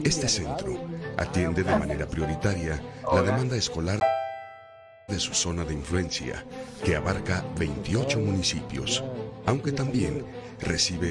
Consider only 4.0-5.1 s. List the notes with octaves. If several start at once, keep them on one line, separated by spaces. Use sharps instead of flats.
E5 G5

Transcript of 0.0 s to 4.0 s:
Este centro atiende de manera prioritaria la demanda escolar